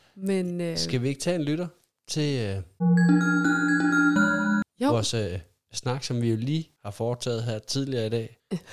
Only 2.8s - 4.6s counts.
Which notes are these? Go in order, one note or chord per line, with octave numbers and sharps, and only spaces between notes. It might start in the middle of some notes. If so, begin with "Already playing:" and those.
Already playing: F3
G#6
D4
F6
D4 F#6
G#6
D4
F6
G#3 F#6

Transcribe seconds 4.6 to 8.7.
jo, vores øh, snak, som vi jo lige har foretaget her tidligere i dag,